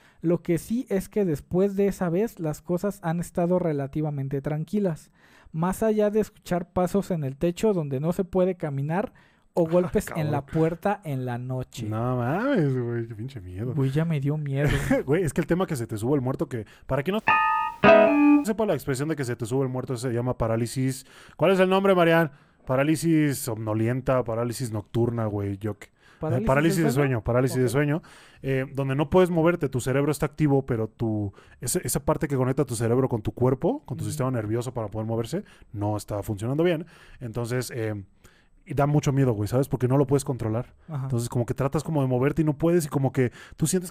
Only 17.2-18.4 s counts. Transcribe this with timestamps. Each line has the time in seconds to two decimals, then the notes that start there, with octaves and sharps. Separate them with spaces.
17.28 A5 A#5 D#6
17.84 G#3 B3 D#4 E5
18.07 D4 G#5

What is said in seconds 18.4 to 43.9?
sepa la expresión de que se te sube el muerto, se llama parálisis. ¿Cuál es el nombre, Marian? Parálisis somnolienta, parálisis nocturna, güey. Yo Eh, Parálisis, de sueño, parálisis de sueño, eh, donde no puedes moverte, tu cerebro está activo, pero tu, ese- esa parte que conecta tu cerebro con tu cuerpo, con tu sistema nervioso para poder moverse, no está funcionando bien. Entonces, eh, y da mucho miedo, güey, ¿sabes? Porque no lo puedes controlar. Ajá. Entonces, como que tratas como de moverte y no puedes, y como que tú sientes